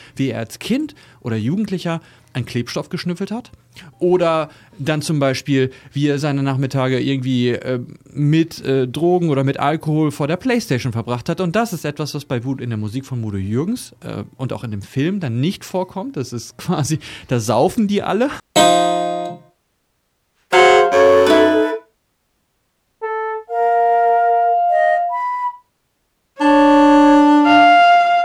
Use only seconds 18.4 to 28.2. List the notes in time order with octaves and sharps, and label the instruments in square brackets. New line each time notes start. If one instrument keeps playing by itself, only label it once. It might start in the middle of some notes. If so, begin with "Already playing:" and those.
[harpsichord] F3 D#4
[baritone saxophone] F#3 [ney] G#4 [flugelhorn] C5 [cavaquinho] F5
[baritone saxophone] F#2 [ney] A4 [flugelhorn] C#5
[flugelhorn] D#4 [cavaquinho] E4 B4
[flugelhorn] A4
[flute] A#4 [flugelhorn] F5
[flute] D#5
B5
[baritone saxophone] D4 [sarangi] C#5
[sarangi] F5